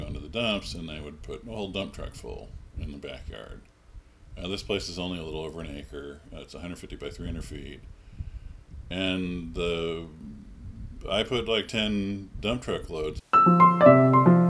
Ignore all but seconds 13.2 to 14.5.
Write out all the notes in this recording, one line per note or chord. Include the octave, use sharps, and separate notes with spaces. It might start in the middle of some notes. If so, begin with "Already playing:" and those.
E6
F3
C6
D5
C3 E5
C6
F3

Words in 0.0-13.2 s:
going to the dumps, and they would put a whole dump truck full in the backyard. This place is only a little over an acre. It's 150 by 300 feet and the I put like ten dump truck loads,